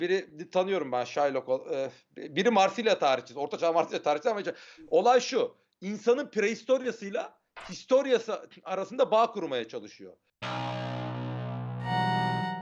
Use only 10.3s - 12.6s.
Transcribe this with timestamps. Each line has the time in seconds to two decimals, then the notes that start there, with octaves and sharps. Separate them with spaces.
10.43 B1
11.83 E3 F#3 G3 F#5 A#5